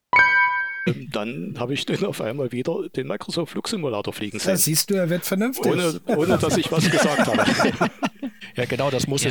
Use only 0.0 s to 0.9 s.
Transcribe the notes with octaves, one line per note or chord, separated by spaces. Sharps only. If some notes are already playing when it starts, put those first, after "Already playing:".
B5 G6 C#7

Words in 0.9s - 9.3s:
dann habe ich den auf einmal wieder den Microsoft Flugsimulator fliegen sehen. Da siehst du, er wird vernünftig. Ohne, ohne dass ich was gesagt habe. Ja, genau, das muss ja.